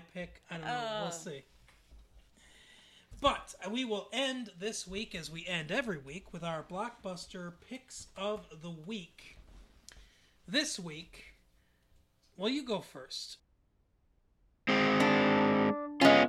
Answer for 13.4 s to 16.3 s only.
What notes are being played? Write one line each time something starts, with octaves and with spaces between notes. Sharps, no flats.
G#3 C4
D4
G#3 B3 C#4 F4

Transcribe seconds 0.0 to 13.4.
pick. I don't know. Uh. We'll see. But we will end this week as we end every week with our blockbuster picks of the week. This week, well, you go first